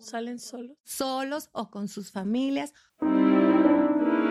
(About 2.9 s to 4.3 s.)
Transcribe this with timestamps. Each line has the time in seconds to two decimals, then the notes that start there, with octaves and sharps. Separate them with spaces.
3.02 G3 C4 D#4 E4
3.50 D#4
3.65 D4
3.74 D#4
3.98 A#3 C#4 E4 G#4 B4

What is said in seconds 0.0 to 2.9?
¿Salen solos? Solos o con sus familias